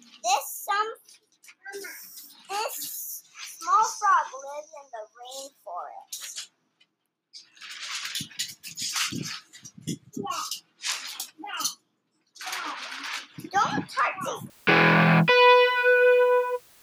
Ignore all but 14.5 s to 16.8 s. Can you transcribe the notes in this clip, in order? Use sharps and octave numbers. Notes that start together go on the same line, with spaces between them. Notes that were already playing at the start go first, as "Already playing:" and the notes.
E3 G#3
B4